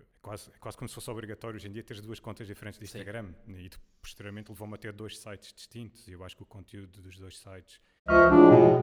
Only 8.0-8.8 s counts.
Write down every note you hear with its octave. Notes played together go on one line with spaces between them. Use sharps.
C#2 F3 F4 D#5 E5 C#6 F6
A2 F3 G#3 D4 F4 F#4
B2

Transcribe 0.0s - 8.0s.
quase, é quase como se fosse obrigatório hoje em dia ter duas contas diferentes de Sim. Instagram, e posteriormente levou-me a ter dois sites distintos, e eu acho que o conteúdo dos dois sites